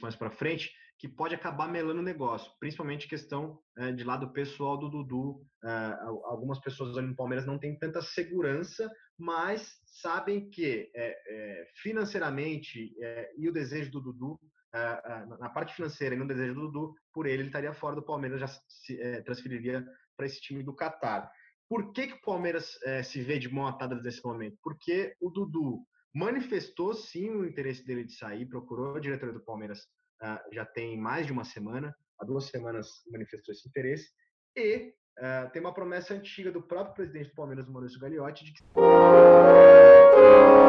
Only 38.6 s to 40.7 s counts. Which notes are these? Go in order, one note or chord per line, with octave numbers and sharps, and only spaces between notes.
G2 F3 C4 G4 A#4
G#4 C5
A#4 C#5
G#2 G3 C#4 G#4 C5